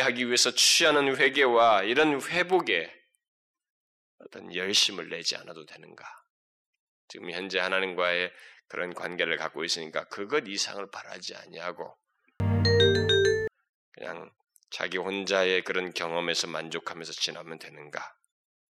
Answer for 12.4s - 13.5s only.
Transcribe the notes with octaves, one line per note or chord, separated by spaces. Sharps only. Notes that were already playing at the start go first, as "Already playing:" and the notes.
Already playing: G2 D#3 A#3
A#4
G4
A4
G4
A4